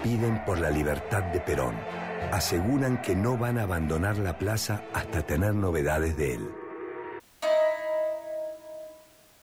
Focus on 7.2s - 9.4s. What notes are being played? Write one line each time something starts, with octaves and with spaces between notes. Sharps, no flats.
D#4 E4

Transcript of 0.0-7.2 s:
Piden por la libertad de Perón. Aseguran que no van a abandonar la plaza hasta tener novedades de él.